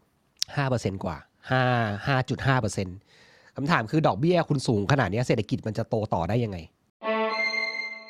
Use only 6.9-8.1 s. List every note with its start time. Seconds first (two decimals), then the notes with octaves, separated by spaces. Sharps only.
7.03 A3
7.33 C7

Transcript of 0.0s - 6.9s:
ห้าเปอร์เซ็นกว่าห้าห้าจุดห้าเปอร์เซ็นคำถามคือดอกเบี้ยคุณสูงขนาดนี้เศรษฐกิจมันจะโตต่อได้ยังไง